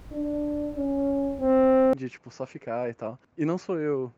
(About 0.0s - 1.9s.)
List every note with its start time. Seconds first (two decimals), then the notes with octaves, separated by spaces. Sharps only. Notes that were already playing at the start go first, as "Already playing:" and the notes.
0.12 D4
0.76 C#4
1.40 C4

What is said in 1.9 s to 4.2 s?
de, tipo, só ficar e tal. E não sou eu,